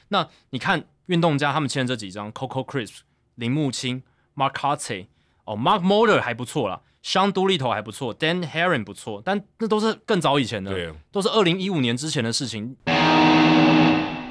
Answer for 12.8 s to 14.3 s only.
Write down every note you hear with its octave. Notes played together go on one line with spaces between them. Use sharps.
E2 D#3